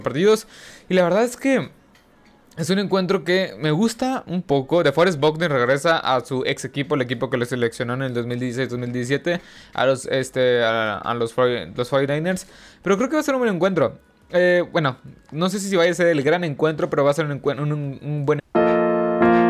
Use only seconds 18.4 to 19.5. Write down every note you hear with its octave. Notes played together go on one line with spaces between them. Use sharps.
F3 A#3 F4 A4 D#5
F3 A#3 F4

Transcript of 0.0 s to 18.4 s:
perdidos. Y la verdad es que es un encuentro que me gusta un poco. De Forest Buckner regresa a su ex equipo, el equipo que lo seleccionó en el 2016-2017, a los, este, a, los, los 49ers. Pero creo que va a ser un buen encuentro. Eh, bueno, no sé si vaya a ser el gran encuentro, pero va a ser un, buen